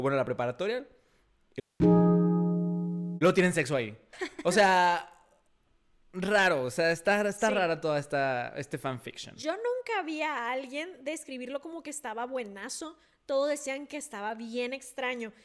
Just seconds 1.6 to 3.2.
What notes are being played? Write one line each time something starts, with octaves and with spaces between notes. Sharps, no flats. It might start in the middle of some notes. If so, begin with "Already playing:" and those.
F3 D#4 G#4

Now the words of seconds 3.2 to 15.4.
luego tienen sexo ahí. O sea, raro, o sea, está, está Sí. rara toda esta este fanfiction. Yo nunca vi a alguien describirlo como que estaba buenazo. Todos decían que estaba bien extraño